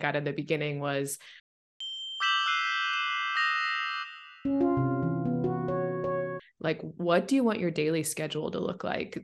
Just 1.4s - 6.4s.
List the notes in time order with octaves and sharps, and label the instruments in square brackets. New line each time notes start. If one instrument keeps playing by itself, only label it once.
[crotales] G7
D6 E6 G6 B6 E7 F#7
E6 F#6 C7 D#7
E7
D#6 A#6 F7
[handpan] C#4
F4
C3
E3
B3
F#4
C#5
C#5